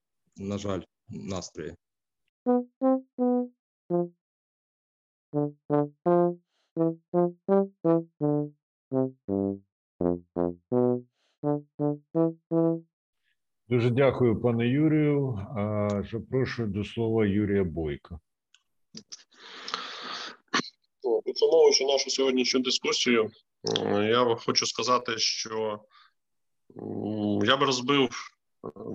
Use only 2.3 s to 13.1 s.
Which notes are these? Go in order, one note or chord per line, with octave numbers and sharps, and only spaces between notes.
B3
C4
B3
F3
D3
D3
F3
E3
F3
G3
E3
D3
C3
G2
F2
F2
B2
D3
D3
E3
E3